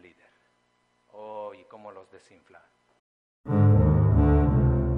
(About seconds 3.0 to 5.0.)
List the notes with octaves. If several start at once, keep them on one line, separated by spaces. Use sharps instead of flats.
G#2 D3
D#2 G#2
D2 D3
C#2 C3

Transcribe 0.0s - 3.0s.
líder. Oh, y cómo los desinfla,